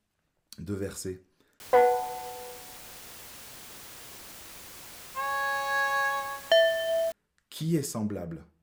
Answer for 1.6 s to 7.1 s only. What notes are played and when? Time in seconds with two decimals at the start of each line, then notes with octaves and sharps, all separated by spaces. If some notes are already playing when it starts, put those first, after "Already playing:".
1.73 B4 F#5 A5
5.17 C#5 G#5
6.52 E5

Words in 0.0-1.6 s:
deux versets.